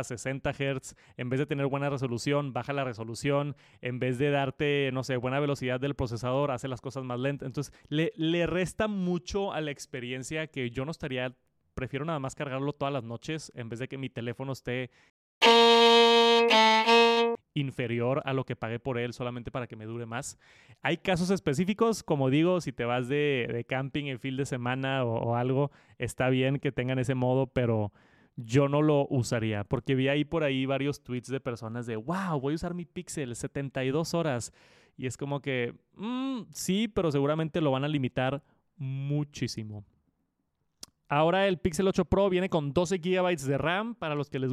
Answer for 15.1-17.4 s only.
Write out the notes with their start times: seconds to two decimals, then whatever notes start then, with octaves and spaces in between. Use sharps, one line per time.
15.42 A#3
16.50 A3
16.86 A#3